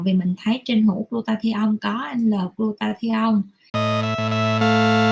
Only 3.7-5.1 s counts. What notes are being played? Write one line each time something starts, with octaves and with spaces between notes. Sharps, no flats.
A2 D#5
E5
A2
E5
A3 F5